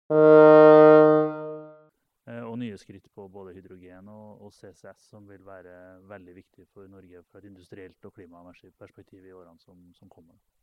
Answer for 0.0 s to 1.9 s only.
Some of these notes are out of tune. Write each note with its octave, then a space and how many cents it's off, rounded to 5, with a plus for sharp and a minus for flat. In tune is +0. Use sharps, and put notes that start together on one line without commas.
D#3 -20